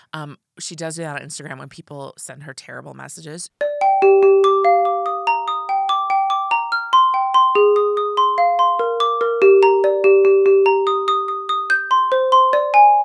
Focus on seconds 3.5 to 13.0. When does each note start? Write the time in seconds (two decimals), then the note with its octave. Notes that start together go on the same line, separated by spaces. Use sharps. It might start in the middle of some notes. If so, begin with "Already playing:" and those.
3.61 D5
3.81 G5
4.02 G4
4.23 G4
4.44 D6
4.65 F5
4.85 D6
5.06 D#6
5.27 A#5
5.48 D#6
5.69 G5
5.89 D6
6.10 G5
6.30 D6
6.51 A#5
6.72 F6
6.93 C6
7.14 G5
7.34 C6
7.55 G#4
7.76 D#6
7.97 D#6
8.17 C6
8.38 F5
8.59 C6
8.79 A#4
9.00 D6
9.21 A#4
9.42 G4
9.63 A#5
9.84 D5
10.04 G4
10.25 G4
10.46 G4
10.66 A#5
10.87 D#6
11.08 D#6
11.28 D#6
11.49 D#6
11.70 G6
11.91 C6
12.12 C5
12.32 C6
12.53 D5
12.74 G#5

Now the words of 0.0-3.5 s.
Um, she does do that on Instagram when people send her terrible messages.